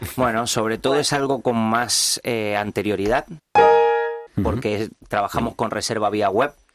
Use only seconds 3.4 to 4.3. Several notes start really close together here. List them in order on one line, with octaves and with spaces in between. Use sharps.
G#5 A#4 D#5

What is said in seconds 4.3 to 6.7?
porque trabajamos con reserva vía web.